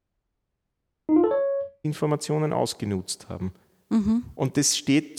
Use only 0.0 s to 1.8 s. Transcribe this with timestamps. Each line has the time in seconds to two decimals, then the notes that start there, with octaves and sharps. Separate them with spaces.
1.09 D#4
1.16 F4
1.24 A4
1.31 C#5